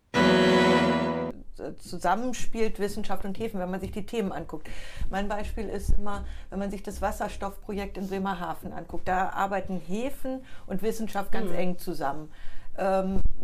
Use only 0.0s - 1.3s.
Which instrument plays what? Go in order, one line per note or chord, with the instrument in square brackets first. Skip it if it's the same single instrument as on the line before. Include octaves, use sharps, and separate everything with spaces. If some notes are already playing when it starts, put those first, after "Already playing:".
[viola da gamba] E2 A#3 [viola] F#3 B4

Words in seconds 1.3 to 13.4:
äh, zusammenspielt Wissenschaft und Häfen, wenn man sich die Themen anguckt. Mein Beispiel ist immer, wenn man sich das Wasserstoffprojekt in Bremerhaven anguckt, da arbeiten Häfen und Wissenschaft ganz eng zusammen. Ähm,